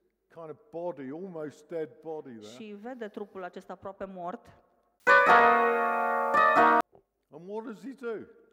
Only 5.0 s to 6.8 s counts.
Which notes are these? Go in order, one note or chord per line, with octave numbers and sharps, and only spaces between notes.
B4 C#5 D5
A#3 F#4 A4 D#5
D5 D#5
A#3 D#4 F#4 E5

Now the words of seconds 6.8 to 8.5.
And what does he do?